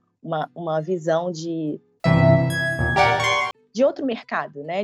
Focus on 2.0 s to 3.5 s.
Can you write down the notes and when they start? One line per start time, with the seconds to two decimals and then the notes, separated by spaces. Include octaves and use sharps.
2.04 G1 C3 E3 E5
2.50 G#6
2.78 D#2 A#2
2.96 G4 A#4 D5 F#5 G5
3.20 C6 C#6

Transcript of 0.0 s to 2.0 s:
uma, uma, visão de,